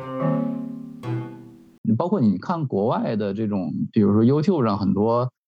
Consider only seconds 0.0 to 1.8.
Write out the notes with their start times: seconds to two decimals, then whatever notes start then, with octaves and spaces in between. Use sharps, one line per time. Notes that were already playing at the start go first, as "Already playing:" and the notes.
Already playing: C3
0.20 D#3 G3 A#3
1.03 B2 G3 B3 E4 G4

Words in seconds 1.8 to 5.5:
包括你看国外的这种，比如说 YouTube 上很多